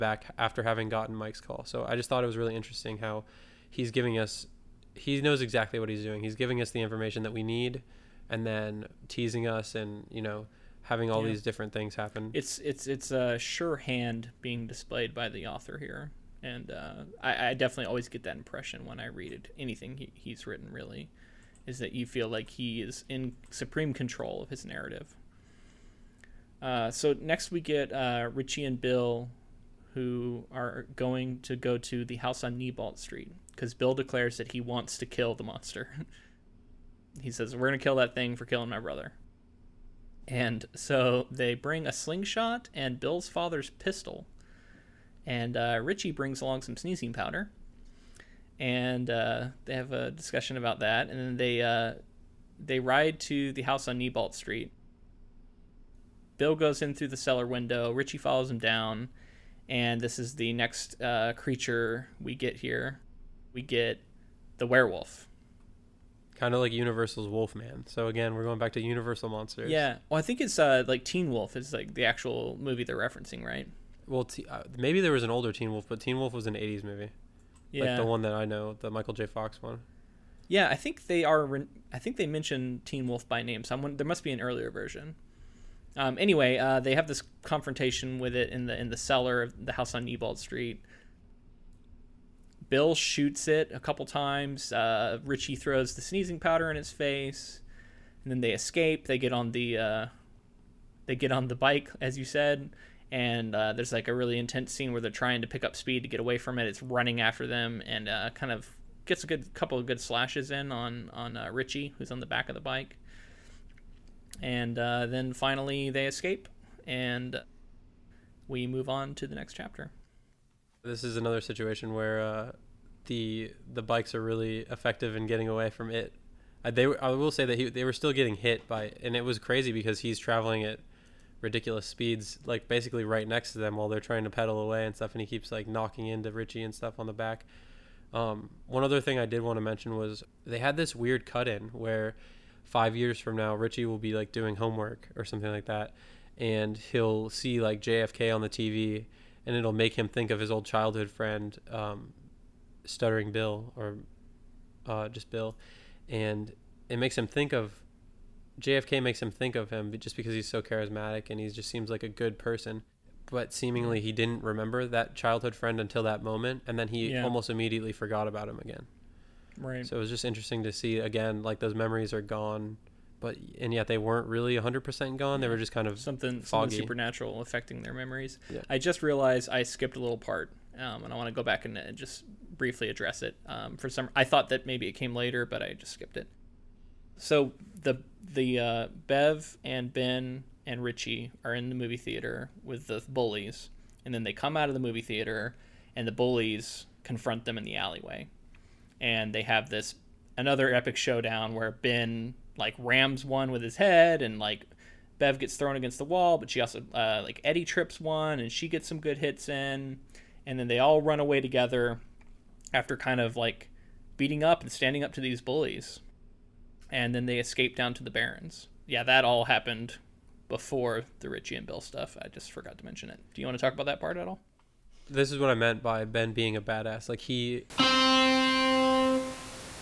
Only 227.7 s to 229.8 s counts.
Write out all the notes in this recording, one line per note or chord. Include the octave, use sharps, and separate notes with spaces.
C4 C5